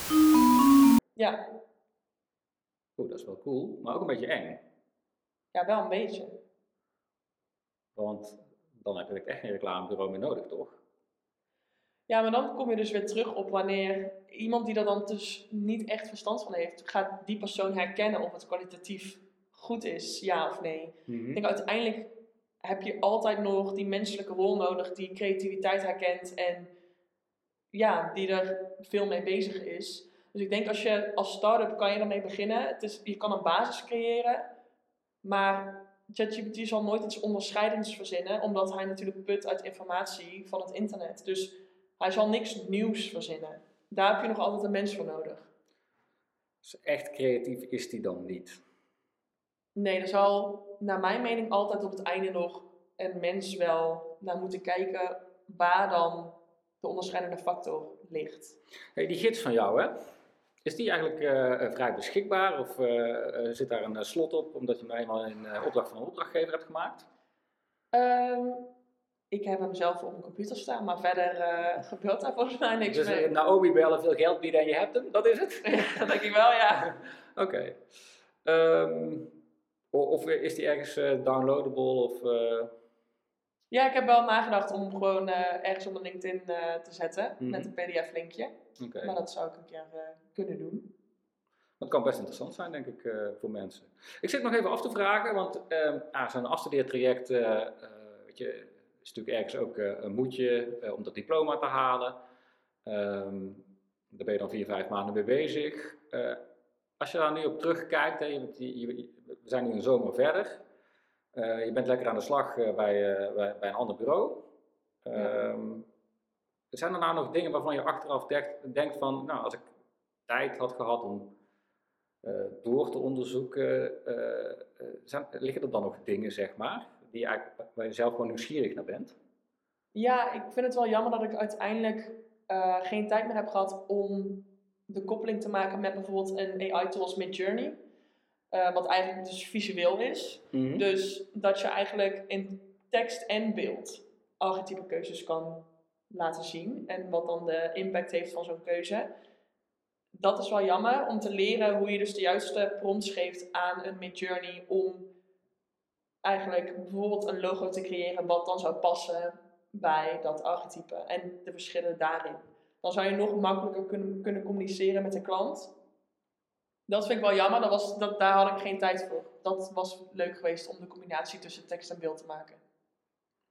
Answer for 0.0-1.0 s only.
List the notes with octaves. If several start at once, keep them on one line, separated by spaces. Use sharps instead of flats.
D#4
B3
C#4
A#3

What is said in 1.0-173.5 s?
ja. Oeh, dat is wel cool, maar ook een beetje eng. ja wel een beetje. Want dan heb je echt geen reclamebureau meer nodig, toch? Ja, maar dan kom je dus weer terug op wanneer iemand die er dan dus niet echt verstand van heeft, gaat die persoon herkennen of het kwalitatief goed is, ja of nee. Mhm. Ik denk uiteindelijk heb je altijd nog die menselijke rol nodig die creativiteit herkent en ja, die er veel mee bezig is. Dus ik denk als je als start-up kan je ermee beginnen. Het is, je kan een basis creëren, maar ChatGPT zal nooit iets onderscheidends verzinnen, omdat hij natuurlijk put uit informatie van het internet. Dus hij zal niks nieuws verzinnen. Daar heb je nog altijd een mens voor nodig. Dus echt creatief is die dan niet. Nee, er zal naar mijn mening altijd op het einde nog een mens wel naar moeten kijken waar dan de onderscheidende factor ligt. Hey, die gids van jou, hè? Is die eigenlijk eh, eh, vrij beschikbaar of eh, zit daar een slot op omdat je hem eenmaal in opdracht van een opdrachtgever hebt gemaakt? Ehm, ik heb hem zelf op mijn computer staan, maar verder gebeurt daar volgens mij niks Dus mee. Naomi bellen, veel geld bieden en je hebt hem, dat is het? dat denk ik wel, ja. Oké. Ehm, of is die ergens downloadable of... Ja, ik heb wel nagedacht om gewoon eh, ergens onder LinkedIn eh, te zetten Mhm. met een pdf-linkje. Maar dat zou ik een keer eh, kunnen doen. Dat kan best interessant zijn, denk ik, voor mensen. Ik zit nog even af te vragen, want ehm ah, zo'n afstudeertraject, weet je, is natuurlijk ergens ook een moedje om dat diploma te halen. Ehm, daar ben je dan vier, vijf maanden mee bezig. Als je daar nu op terugkijkt, hè, je, bent- je- je- we zijn nu een zomer verder. Eh, je bent lekker aan de slag eh, bij, eh, bij, bij een ander bureau. Ehm, Zijn er nou nog dingen waarvan je achteraf denkt, denkt van, nou, als ik tijd had gehad om door te onderzoeken, zijn, liggen er dan nog dingen, zeg maar, die eigenlijk, waar je zelf gewoon nieuwsgierig naar bent? Ja, ik vind het wel jammer dat ik uiteindelijk geen tijd meer heb gehad om de koppeling te maken met bijvoorbeeld een AI-tool als Midjourney. Eh, wat eigenlijk dus visueel is. Dus dat je eigenlijk in tekst en beeld archetype keuzes kan laten zien. En wat dan de impact heeft van zo'n keuze. Dat is wel jammer om te leren hoe je dus de juiste prompts geeft aan een Midjourney om eigenlijk bijvoorbeeld een logo te creëren wat dan zou passen bij dat archetype en de verschillen daarin. Dan zou je nog makkelijker kunnen, kunnen communiceren met de klant. Dat vind ik wel jammer, dat was, dat, daar had ik geen tijd voor. Dat was leuk geweest om de combinatie tussen tekst en beeld te maken.